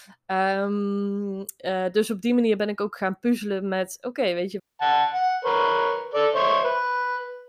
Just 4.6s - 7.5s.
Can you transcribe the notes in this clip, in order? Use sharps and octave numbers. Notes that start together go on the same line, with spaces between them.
F#5 A5
F#5
A#4 B4 C#5
A4 D5
C5 C#5 E5
B4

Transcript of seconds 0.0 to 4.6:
Um, uh, dus op die manier ben ik ook gaan puzzelen met: oké, weet je